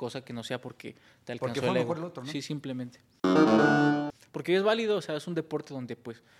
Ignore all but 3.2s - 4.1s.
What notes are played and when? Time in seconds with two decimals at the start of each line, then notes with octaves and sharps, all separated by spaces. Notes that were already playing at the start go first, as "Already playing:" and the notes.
3.24 F#2
3.35 D#3
3.47 A2
3.58 D3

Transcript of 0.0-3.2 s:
cosa que no sea porque te alcanzó Porque fue el ego. mejor el otro, ¿no? Sí, simplemente.